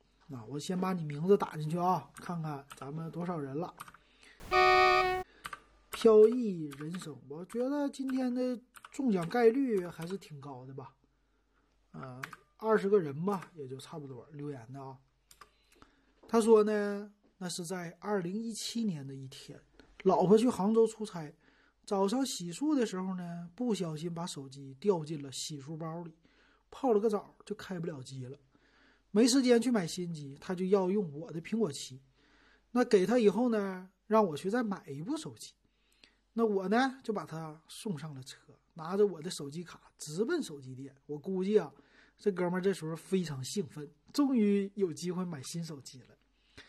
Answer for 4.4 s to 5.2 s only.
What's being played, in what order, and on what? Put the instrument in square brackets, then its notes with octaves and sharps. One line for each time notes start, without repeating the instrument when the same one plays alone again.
[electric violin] F#4 [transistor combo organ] D#5 D6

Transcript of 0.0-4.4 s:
那我先把你名字打进去啊，看看咱们多少人了。